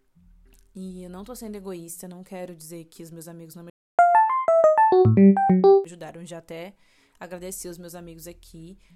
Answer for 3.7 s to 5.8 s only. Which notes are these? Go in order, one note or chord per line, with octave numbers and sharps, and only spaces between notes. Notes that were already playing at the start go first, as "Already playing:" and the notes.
F5
A5
C6
E5
D#5
A5
F#4
A2
G3
G5
F#3
G4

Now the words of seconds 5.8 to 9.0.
ajudaram, já até agradeci os meus amigos aqui,